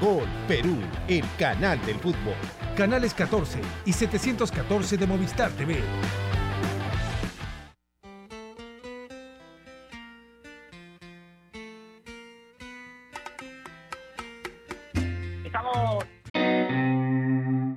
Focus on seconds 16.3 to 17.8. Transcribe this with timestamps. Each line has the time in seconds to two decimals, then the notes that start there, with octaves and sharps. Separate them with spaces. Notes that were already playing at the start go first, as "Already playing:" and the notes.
16.35 F#3 B3 D#4
16.69 C3